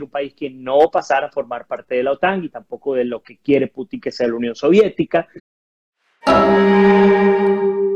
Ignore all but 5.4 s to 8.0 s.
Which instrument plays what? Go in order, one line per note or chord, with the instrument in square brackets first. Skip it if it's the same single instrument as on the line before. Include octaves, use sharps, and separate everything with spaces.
[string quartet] G3 G#3 A#4 [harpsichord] C#4 E4 C#5 [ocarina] G4